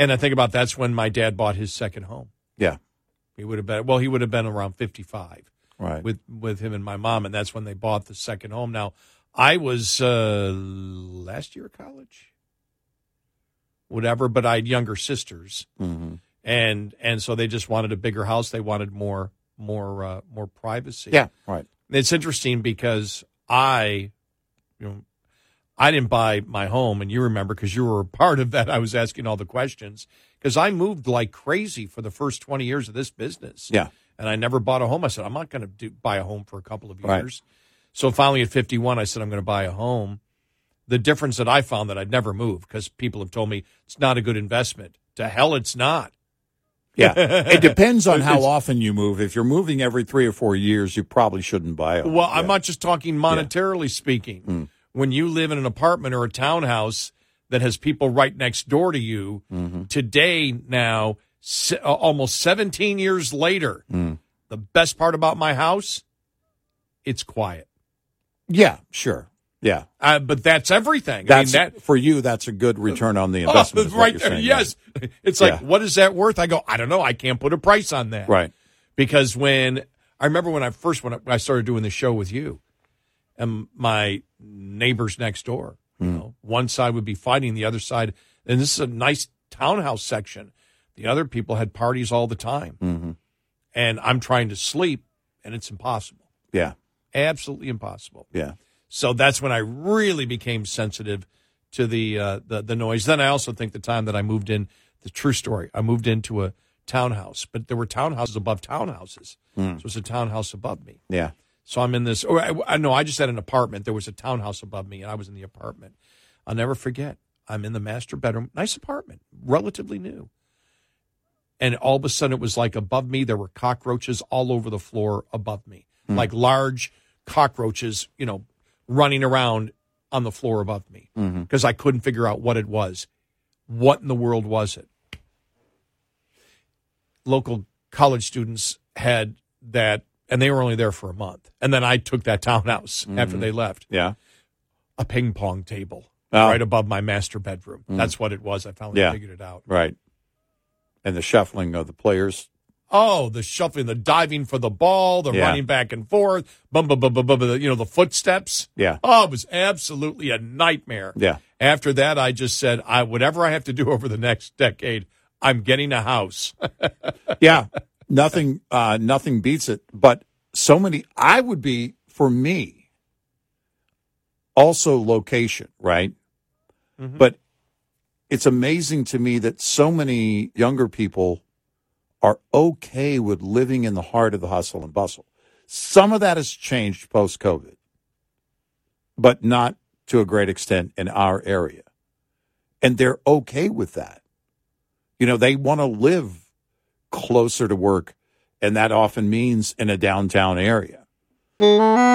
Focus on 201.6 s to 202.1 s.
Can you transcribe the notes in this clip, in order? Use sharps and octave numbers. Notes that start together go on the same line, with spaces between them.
G#3
A3
B3